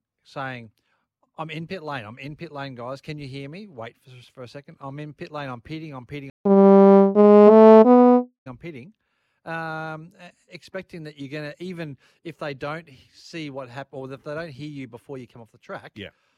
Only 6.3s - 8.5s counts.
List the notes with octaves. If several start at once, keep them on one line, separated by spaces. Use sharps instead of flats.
G3
G#3
A3
B3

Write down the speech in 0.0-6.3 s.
saying, I'm in pit lane. I'm in pit lane, guys. Can you hear me? Wait for, for a second. I'm in pit lane. I'm pitting. I'm pitting.